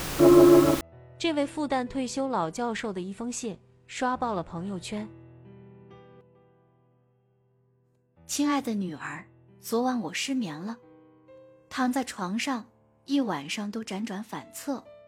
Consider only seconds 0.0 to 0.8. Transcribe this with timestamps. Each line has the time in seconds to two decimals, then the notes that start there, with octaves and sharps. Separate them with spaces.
0.19 D3 C#4 E4 F4